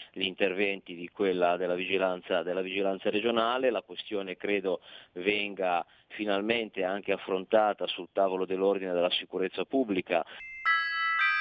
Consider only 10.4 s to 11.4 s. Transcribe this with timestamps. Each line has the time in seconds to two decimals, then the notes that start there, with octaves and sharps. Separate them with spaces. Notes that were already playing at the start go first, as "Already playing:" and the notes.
Already playing: C7 E7
10.66 E6 G#6 B6
11.19 D#6 G6 B6 D7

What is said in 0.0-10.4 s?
gli interventi di quella della vigilanza, della vigilanza, regionale, la questione credo venga finalmente anche affrontata sul tavolo dell'ordine della sicurezza pubblica